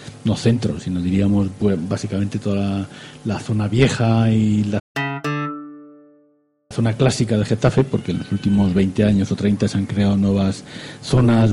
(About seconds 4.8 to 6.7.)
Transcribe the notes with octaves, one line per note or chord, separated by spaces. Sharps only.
C#3
D3